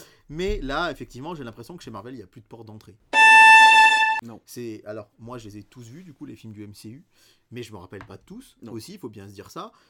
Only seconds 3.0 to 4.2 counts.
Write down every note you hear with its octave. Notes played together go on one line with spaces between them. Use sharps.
A5